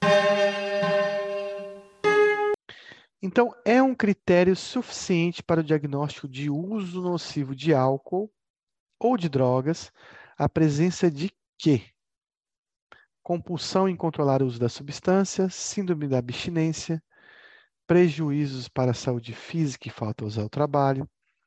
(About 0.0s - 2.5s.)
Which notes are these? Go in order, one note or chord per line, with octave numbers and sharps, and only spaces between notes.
G3
G3
G#4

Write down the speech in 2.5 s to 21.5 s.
Então, é um critério suficiente para o diagnóstico de uso nocivo de álcool ou de drogas a presença de quê? Compulsão em controlar o uso da substância, síndrome da abstinência, prejuízos para a saúde física e usar o trabalho,